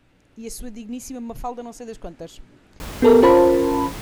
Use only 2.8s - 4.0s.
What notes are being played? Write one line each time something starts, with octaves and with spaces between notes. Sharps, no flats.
B3 G4 A4 A#4
C#4 F4 A#4 C5 A5 B5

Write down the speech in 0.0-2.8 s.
e a sua digníssima Mafalda não sei das quantas.